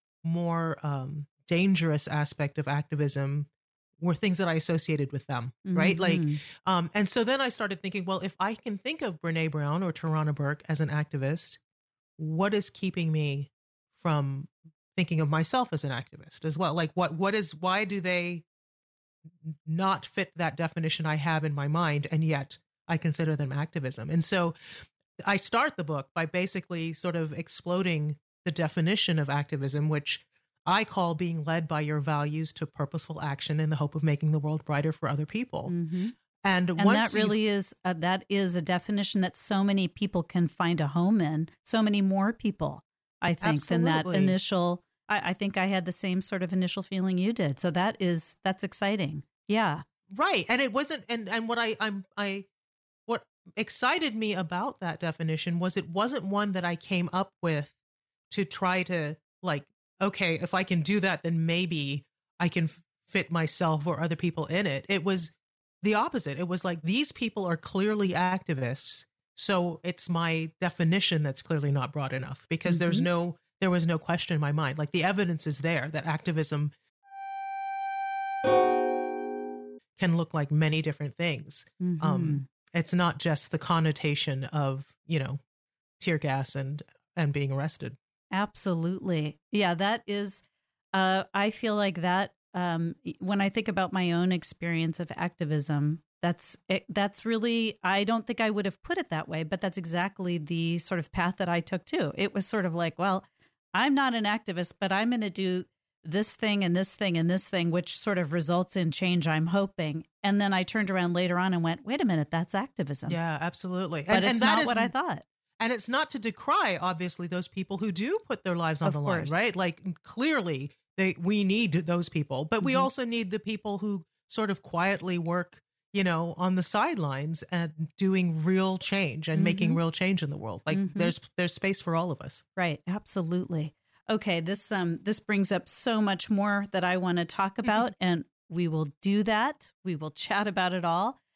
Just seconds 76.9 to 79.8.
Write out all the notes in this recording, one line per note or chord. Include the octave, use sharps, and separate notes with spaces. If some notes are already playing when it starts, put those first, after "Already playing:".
G5
B3 D#4 F#4 G#4 C5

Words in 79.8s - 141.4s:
can look like many different things Mhm. um it's not just the connotation of you know tear gas and and being arrested Absolutely. Yeah, that is uh I feel like that um when I think about my own experience of activism, that's it, that's really I don't think I would have put it that way, but that's exactly the sort of path that I took too. It was sort of like, well, I'm not an activist, but I'm going to do this thing and this thing and this thing which sort of results in change I'm hoping. And then I turned around later on and went, "Wait a minute, that's activism." yeah absolutely But and, it's and not is- what I thought. And it's not to decry obviously those people who do put their lives on Of the course. line right like clearly they we need those people but we Mhm. also need the people who sort of quietly work you know on the sidelines and doing real change and making Mhm. real change in the world like Mhm. there's there's space for all of us Right, absolutely. Okay, this um this brings up so much more that I want to talk about and we will do that. We will chat about it all